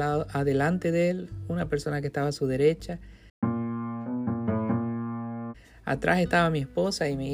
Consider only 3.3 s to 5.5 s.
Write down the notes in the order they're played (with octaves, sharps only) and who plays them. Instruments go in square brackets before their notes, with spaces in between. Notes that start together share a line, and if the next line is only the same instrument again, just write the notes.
[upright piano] A#2
B2
A#2
A2
A#2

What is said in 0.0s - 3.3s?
lado, adelante de él, una persona que estaba a su derecha,